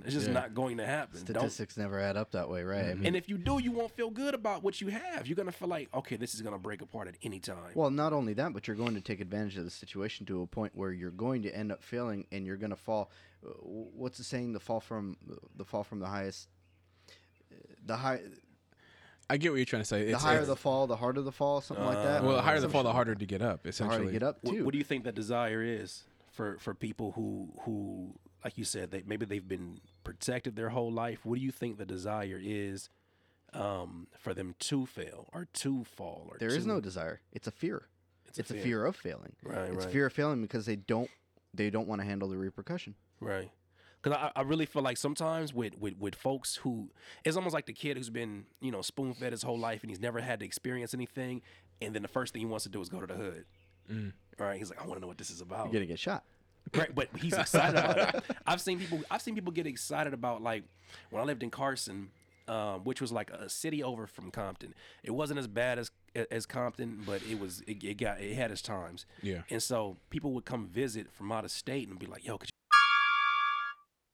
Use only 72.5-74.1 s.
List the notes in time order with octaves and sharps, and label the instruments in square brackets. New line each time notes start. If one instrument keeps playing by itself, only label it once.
[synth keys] C#6 F6 G#6 [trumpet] D6